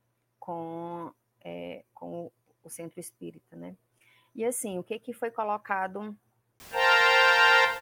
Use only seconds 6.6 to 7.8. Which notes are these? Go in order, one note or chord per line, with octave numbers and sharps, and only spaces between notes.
A#4 C5 F5 G5 A5 A#5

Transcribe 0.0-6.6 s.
com, é, com o Centro Espírita, né? E assim, o que, que foi colocado